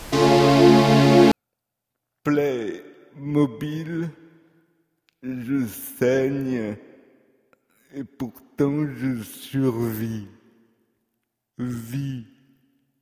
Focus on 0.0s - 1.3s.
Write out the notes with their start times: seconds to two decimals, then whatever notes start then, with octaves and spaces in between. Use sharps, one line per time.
0.12 C#3 A3 C#4 F4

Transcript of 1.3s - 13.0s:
Plaie mobile, je saigne et pourtant je survis. Vie,